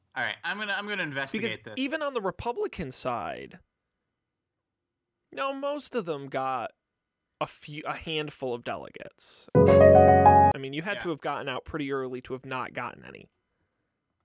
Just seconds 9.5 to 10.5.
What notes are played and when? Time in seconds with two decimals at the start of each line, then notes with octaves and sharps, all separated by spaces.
9.55 F#2 C#3 G#3 B4
9.68 C#5
9.81 D#5
9.95 F#5
10.08 F#5
10.26 G#5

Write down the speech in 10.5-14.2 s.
I mean, you had Yeah. to have gotten out pretty early to have not gotten any.